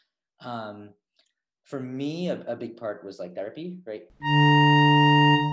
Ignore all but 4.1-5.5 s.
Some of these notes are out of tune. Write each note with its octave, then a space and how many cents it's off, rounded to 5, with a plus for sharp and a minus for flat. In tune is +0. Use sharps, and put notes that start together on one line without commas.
D3 +0 A#5 +0